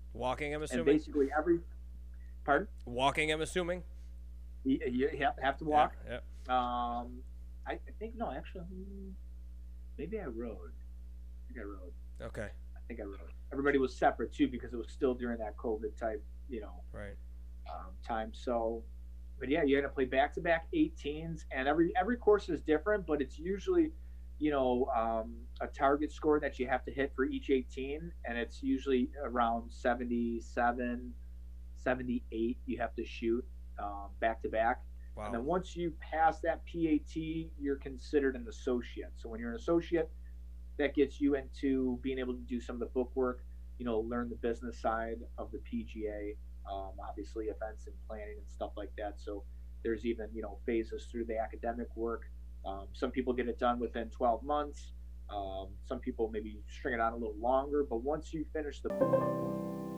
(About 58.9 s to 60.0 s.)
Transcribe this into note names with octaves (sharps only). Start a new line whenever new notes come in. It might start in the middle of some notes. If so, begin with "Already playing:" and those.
Already playing: C2 D5
C3 E3 C5
C5
D5
C2